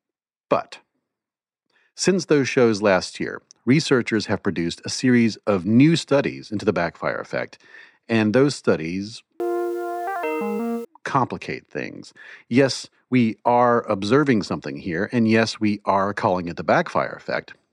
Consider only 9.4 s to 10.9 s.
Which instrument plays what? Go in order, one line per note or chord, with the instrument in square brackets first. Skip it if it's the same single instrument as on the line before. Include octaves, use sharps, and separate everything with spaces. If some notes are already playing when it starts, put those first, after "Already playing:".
Already playing: [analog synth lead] F4 [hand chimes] A#4
[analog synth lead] G4
F4
[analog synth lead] D#4 [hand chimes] A#4
[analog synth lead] G#3
A#3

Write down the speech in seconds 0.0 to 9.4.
But since those shows last year, researchers have produced a series of new studies into the backfire effect, and those studies